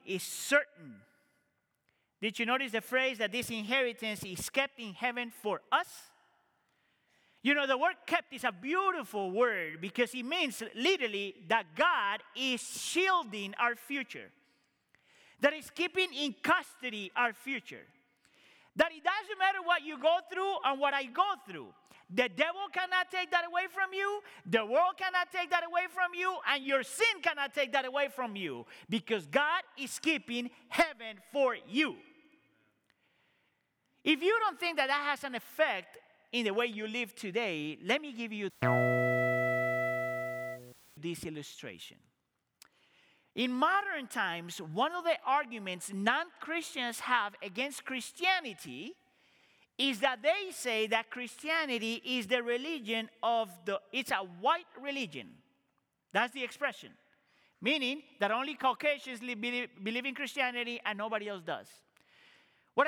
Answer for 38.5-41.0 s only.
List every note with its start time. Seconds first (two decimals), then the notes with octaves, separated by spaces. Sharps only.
38.62 B2 E5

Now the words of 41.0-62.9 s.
this illustration. In modern times, one of the arguments non Christians have against Christianity is that they say that Christianity is the religion of the, it's a white religion. That's the expression. Meaning that only Caucasians believe, in Christianity and nobody else does. What